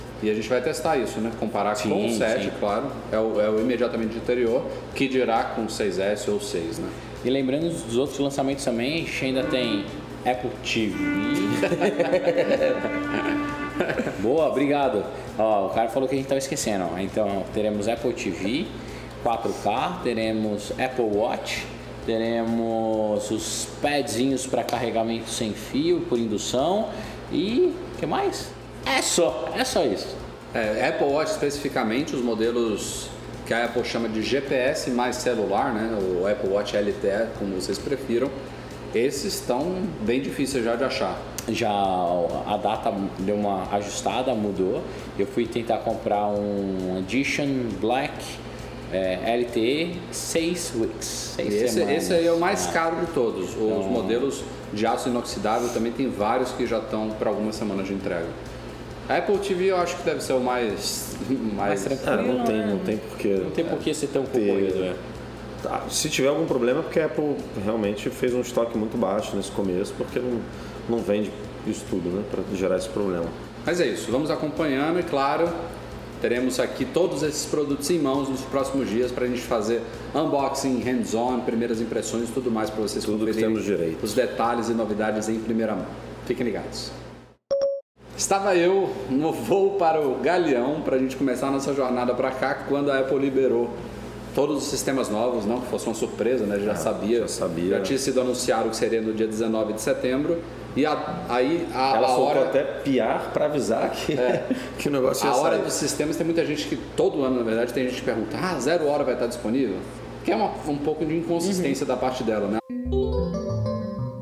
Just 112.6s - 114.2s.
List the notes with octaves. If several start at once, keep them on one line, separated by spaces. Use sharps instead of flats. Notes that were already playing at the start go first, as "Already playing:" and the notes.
Already playing: C5
B3
D2
G4
D2 A4
B4
F3
C5
A3 D5
A2 D5
A3 C5
G3
B2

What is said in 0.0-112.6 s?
e a gente vai testar isso, né? Comparar Sim, com o 7, sim. claro, é o, é o imediatamente anterior, que dirá com o 6S ou 6, né? E lembrando dos outros lançamentos também, a gente ainda tem Apple TV. Boa, obrigado. Ó, o cara falou que a gente estava esquecendo. ó. Então teremos Apple TV 4K, teremos Apple Watch, teremos os padzinhos para carregamento sem fio por indução e o que mais? É só, é só isso. É, Apple Watch especificamente, os modelos que a Apple chama de GPS mais celular, né? O Apple Watch LTE, como vocês prefiram, esses estão bem difíceis já de achar. Já a data deu uma ajustada, mudou. Eu fui tentar comprar um Edition Black é, LTE 6 weeks. Seis Esse, esse aí é o mais Ah. caro de todos. Os modelos de aço inoxidável também tem vários que já estão para algumas semanas de entrega. A Apple TV eu acho que deve ser o mais. mais, Mais tranquilo. Ah, não tem, né? não tem porquê. Não tem por que ser tão Ter- concorrido, é. Tá, Se tiver algum problema é porque a Apple realmente fez um estoque muito baixo nesse começo, porque não, não vende isso tudo, né? Para gerar esse problema. Mas é isso, vamos acompanhando e claro, teremos aqui todos esses produtos em mãos nos próximos dias para a gente fazer unboxing, hands-on, primeiras impressões e tudo mais para vocês Tudo que conferirem temos direito. os detalhes e novidades em primeira mão. Fiquem ligados. Estava eu no voo para o Galeão para a gente começar a nossa jornada para cá quando a Apple liberou todos os sistemas novos, não que fosse uma surpresa, né? Já sabia, já sabia. já tinha sido anunciado que seria no dia 19 de setembro e a- aí a, Ela a hora até piar para avisar que, que o negócio ia a hora sair. dos sistemas tem muita gente que todo ano, na verdade, tem gente que pergunta: ah, zero hora vai estar disponível? Que é uma- um pouco de inconsistência da parte dela, né?